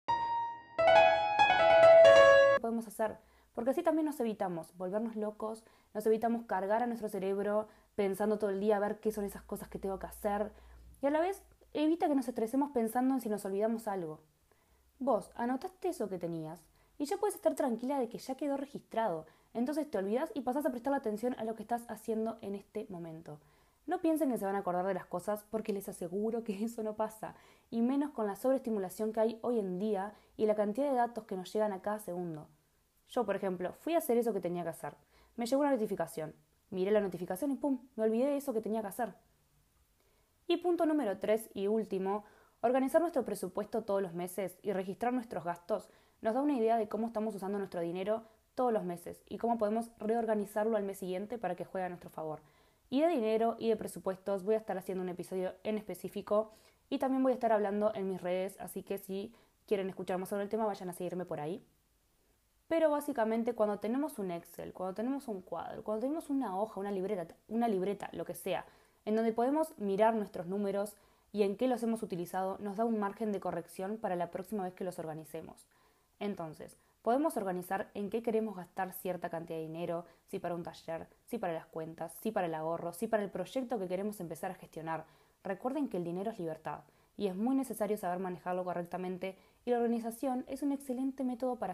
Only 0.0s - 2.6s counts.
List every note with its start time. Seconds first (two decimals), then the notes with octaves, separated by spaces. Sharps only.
0.08 A#5
0.79 E5
0.87 F#5
0.95 G#5
1.39 G#5
1.50 F#5
1.59 E5
1.70 F#5
1.83 E5
2.05 C#5
2.16 C#5